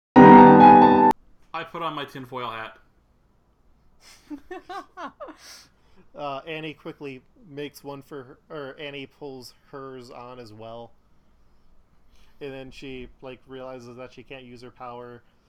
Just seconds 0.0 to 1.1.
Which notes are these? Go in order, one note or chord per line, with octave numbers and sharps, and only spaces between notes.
D#3 G3 B3 A#5
A5
G#5
A5